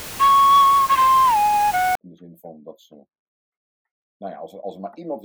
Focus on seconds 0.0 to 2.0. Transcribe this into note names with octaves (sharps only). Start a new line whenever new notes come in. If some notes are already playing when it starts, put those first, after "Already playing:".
C#6
C#6
C6
G#5
F#5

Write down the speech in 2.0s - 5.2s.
In de zin van dat ze. Nou ja, als er, als er maar iemand